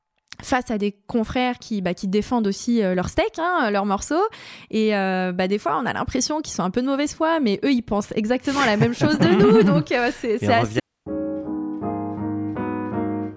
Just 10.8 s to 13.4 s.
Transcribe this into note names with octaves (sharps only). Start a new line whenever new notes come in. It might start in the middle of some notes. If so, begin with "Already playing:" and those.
F#2 D#3 G#3 C#4 G#4
D#3 G#3 B3
G#2 F3 A#3 F4 G#4
G#2 D#3 A#3
G#2 F#3 B3
G#2 F#3 A#3